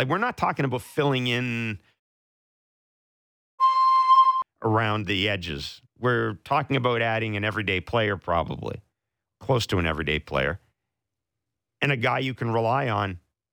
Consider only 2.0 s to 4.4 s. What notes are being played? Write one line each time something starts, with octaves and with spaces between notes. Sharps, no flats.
C6